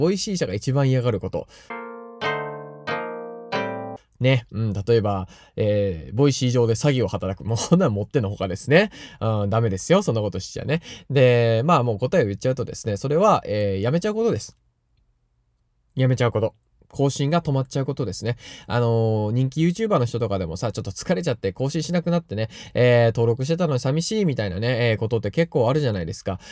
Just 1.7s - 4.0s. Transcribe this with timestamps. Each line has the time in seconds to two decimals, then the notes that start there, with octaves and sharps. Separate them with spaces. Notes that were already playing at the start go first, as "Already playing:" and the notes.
Already playing: A#3 F4 A4 C5
2.21 D3 A3 D#4 A4 C5
2.87 F3 A#3 D#4
3.52 A2 G3 C4 G4